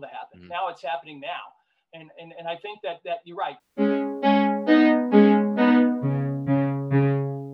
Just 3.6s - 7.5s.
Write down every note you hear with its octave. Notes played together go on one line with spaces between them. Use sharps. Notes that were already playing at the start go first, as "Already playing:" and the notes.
G#3 C#4
G#3 C#4
B3 D#4
G#3 C#4
B3 D#4
C#3
C#3
C#3